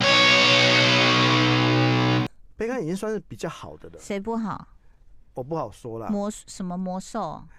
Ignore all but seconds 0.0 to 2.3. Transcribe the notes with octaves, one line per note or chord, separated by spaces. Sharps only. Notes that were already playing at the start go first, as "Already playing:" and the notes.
B1 C#5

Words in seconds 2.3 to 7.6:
贝克汉已经算是比较好的了。谁不好？我不好说了。魔什么魔兽？